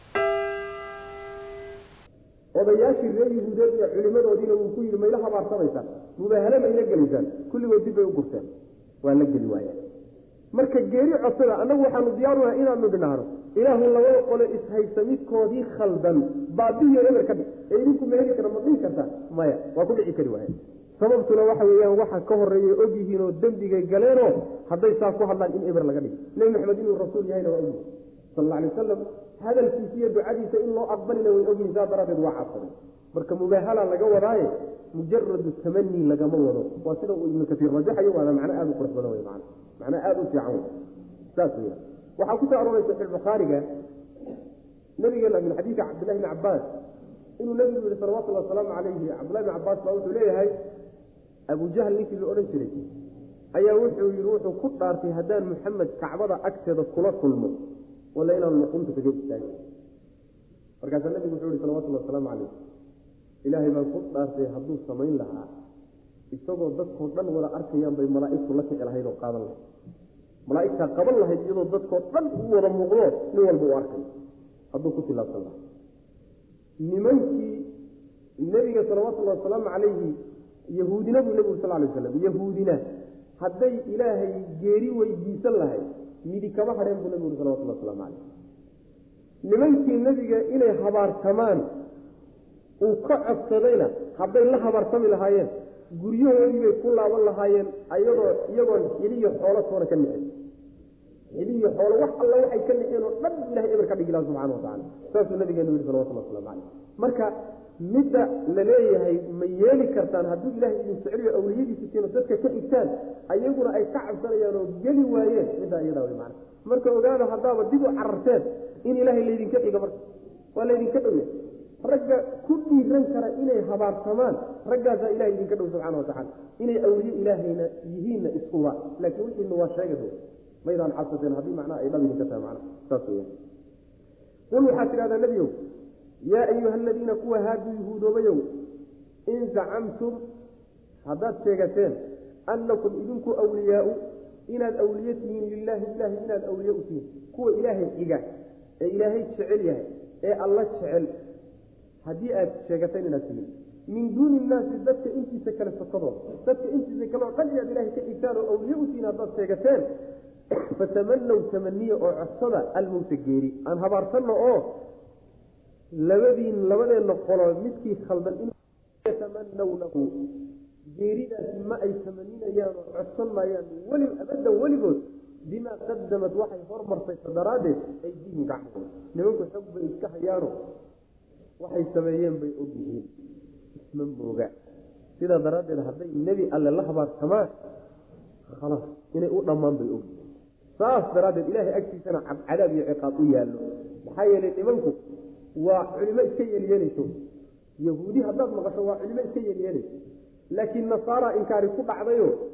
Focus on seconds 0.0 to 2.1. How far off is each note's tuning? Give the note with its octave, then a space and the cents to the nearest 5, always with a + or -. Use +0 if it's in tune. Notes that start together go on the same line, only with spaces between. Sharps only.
G4 +30 E5 +15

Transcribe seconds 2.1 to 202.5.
Odayaashii reer yahuudeed iyo culimadoodiina wuu ku yidhi mayla habaarsamaysaan mubaahale mayla gelaysaan kulligood dib bay u gurteen. Waa la geli waayeen marka geeri codsada annagu waxaanu diyaarunaha inaanu dhinaahno ilaahu labada qole ishaysta midkoodii khaldan. Baabihiyo eber ka dhig. Ee idinku ma heli kara ma dhihi kartaa? Maya waa ku dhici kari waaya sababtuna waxa weeyaan waxa ka horreeya ogyihiin oo dembigay galeenoo hadday saa ku hadlaan in eber laga dhigo nebi maxamed inuu rasuul yahayna waa ogyihiin sal alla alay wasalam hadalkiisa iyo ducadiisa in loo aqbalina way ogyihiin saa daraaddeed waa cabsaday marka mubaahala laga wadaaye mujaradu tamani lagama wado. Waa sida uu ibnu kasiir rajaxayo waana macno aada u qurux badan wey man macno aada u fiican saas wey waxaa ku soo aroray saxiix bukhaariga nabigeena min xadiidka cabdillahi bni cabaas inuu nabigu yihi salawatullhi wasalaamu calayhi cabdillahi bni cabaas baa wuxuu leeyahay abujahl ninkii la odhan jiray ayaa wuxuu yihi wuxuu ku dhaartay haddaan muxamed kacbada agteeda kula kulmo wala inaan luqunta kaga istaagin. Markaasaa nabigu wuxuu yihi salawatullhi wasalaamu calayh ilaahay baan ku dhaartay hadduu samayn lahaa isagoo dadkoo dhan wada arkayaan bay malaa'igtu la kici lahayd oo qaadan lahayd malaa'igtaa qaban lahayd iyadoo dadkoo dhan u wada muuqdo nin walba u arkay. Hadduu ku tilaabsan lahaa. Nimankii nebiga salawatullahi wasalaamu calayhi yahuudina buu nebigu sal lay waslam yahuudina hadday ilaahay geeri weydiisan lahayd midi kama hadheen buu nebigu uri salawatullah waslamu calayh nimankii nebiga inay habaartamaan uu ka codsadayna hadday la habaartami lahaayeen guryahoodii bay ku laaban lahaayeen ayadoo iyagoon xiliyo xoolo toona ka nixin xiliyo xoolo wax alla waxay ka nixeen oo dhan ilahay eber ka dhigi laha subxana wa tacala saasuu nabigeenu yihi salawatullah waslamu calayh. Marka midda la leeyahay ma yeeli kartaan hadduu ilahay idin jeceliyo awliyadiisa siino dadka ka xigtaan ayaguna ay ka cabsanayaan oo geli waayeen. Middaa iyadaa wey macana marka ogaada haddaaba dib u cararteen in ilaahay laydinka xiga marka. Waa laydinka dhowya ragga ku dhiiran kara inay habaartamaan raggaasaa ilahay idinka dhow subxana watacala inay awliye ilaahayna yihiinna iskuba laakiin wixiina waa sheegado maydaan cabsateen haddii macnaha ay dhab idinka tahay macna saas weya qul waxaad tidhahdaa nebiyow yaa ayuha aladiina kuwa haaduu yahuudoobayow in zacamtum haddaad sheegateen annakum idinku awliyaau inaad awliye tihiin lilaahi ilaahi inaad awliye u tihiin kuwa ilaahay xiga ee ilaahay jecel yahay ee alla jecel haddii aad sheegateen inaad tihiin. Min duuni innaasi dadka intiisa kale sokadooda dadka intiisa kale oo dhan inaad ilaahay ka xigtaan oo awliye u tihiin haddaad sheegateen fatamanow tamaniya oo codsada almowta geeri aan habaarsanno oo labadiin labadeenna qolo midkii khaldan yatamanawnahu geeridaasi ma ay tamaninayaan oo codsan weli abadan weligood bimaa qadamad waxay hormartaysa daraaddeed aydiihim gacmooda nimanku xog bay iska hayaano waxay sameeyeen bay og yihiin isma mooga sidaa daraaddeed hadday nebi alle la habaartamaan khalaas inay u dhammaan bay og saas daraaddeed ilaahay agtiisana cadaab iyo ciqaab u yaallo. Maxaa yeelay nimanku waa culimo iska yeelyeelayso yahuudi haddaad maqasho waa culimo iska yeelyeelayso laakiin nasaara inkaari ku dhacdayo